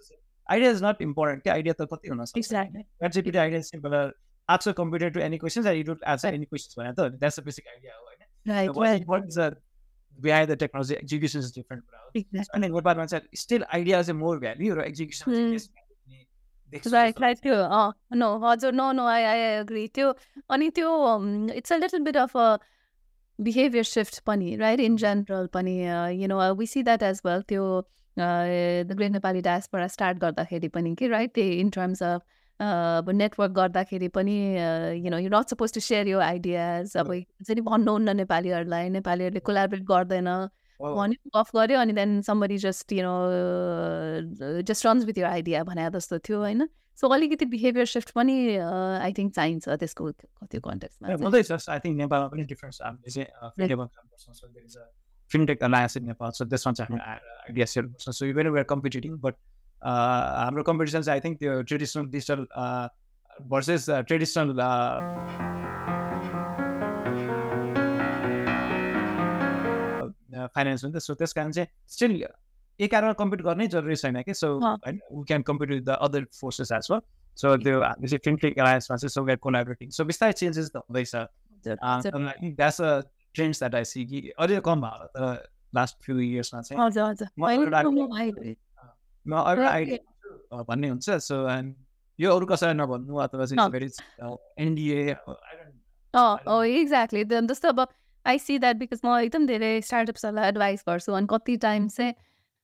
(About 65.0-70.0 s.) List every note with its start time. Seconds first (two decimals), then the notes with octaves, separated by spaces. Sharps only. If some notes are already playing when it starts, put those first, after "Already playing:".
Already playing: F3
65.16 F1
65.40 F2
65.63 F1
65.87 F3
66.11 F#2
66.33 F3
66.58 C#4
66.81 G#3
67.06 B2
67.28 A#3
67.52 B2
67.76 C#4
68.00 B1
68.23 B2
68.47 B1
68.70 F#3
68.94 G#2
69.18 F3
69.41 C#4
69.64 A#3